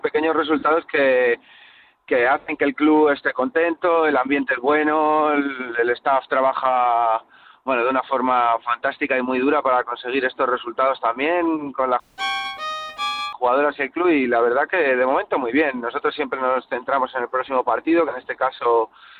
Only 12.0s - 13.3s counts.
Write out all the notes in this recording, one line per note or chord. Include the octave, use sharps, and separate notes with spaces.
G5 C#6
D#5
G#5 D6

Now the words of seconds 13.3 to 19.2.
jugadoras y el club y la verdad que de momento muy bien. Nosotros siempre nos centramos en el próximo partido, que en este caso